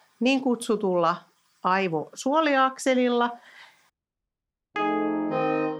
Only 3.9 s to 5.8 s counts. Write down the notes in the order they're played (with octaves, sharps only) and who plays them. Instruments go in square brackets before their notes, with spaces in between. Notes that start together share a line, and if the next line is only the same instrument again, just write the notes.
[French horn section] F2 A3 D#4 [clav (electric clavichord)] G#4
[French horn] D#3 [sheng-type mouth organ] C4 D#5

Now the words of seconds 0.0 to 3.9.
niin kutsutulla aivosuoliakselilla–